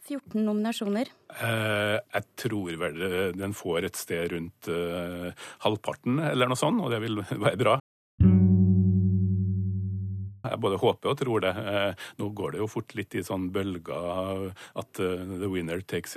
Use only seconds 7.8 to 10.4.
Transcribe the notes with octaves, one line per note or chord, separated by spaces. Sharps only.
G2 F#3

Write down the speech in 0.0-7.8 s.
14 nominasjoner? Eh, jeg tror vel den får et sted rundt eh, halvparten, eller noe sånt, og det vil være bra.